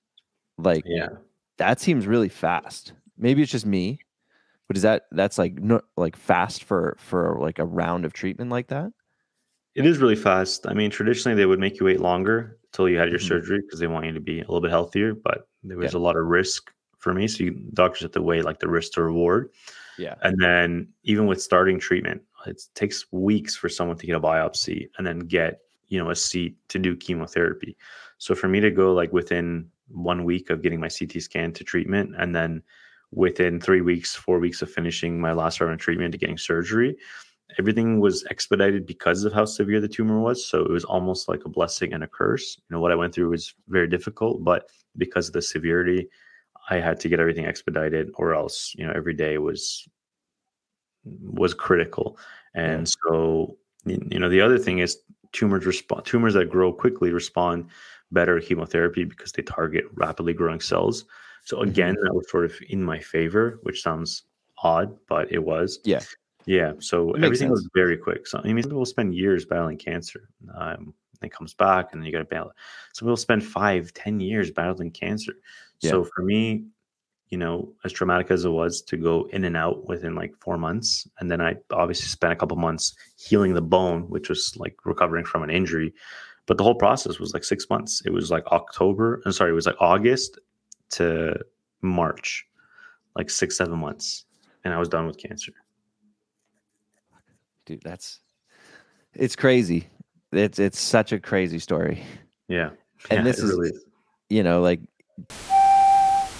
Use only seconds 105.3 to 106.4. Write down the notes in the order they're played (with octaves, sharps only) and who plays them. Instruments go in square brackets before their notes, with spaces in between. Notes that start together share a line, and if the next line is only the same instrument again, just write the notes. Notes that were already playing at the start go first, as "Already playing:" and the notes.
[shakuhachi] G5